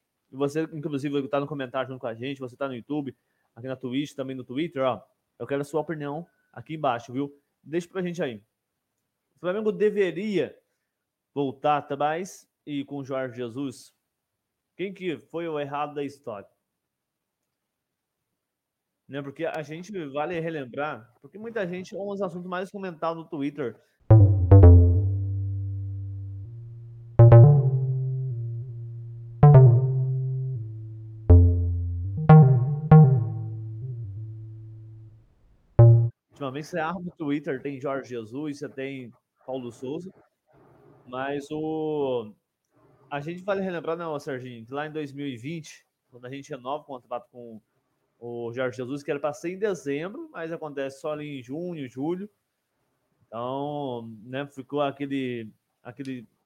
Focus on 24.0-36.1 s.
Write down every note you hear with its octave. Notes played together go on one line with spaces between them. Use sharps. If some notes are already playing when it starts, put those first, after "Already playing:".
A2
G2
F2
G2
F2
G2
A#2
A#2
A#2
D3
C3
A#2
C3
A#2
D3
C3
A#2
C3
A2
F2
G2
D#3
D#3
C3
A#2
C3
D3
D#3
D#3
C3
A2
C3
A#2
G2
A2
A#2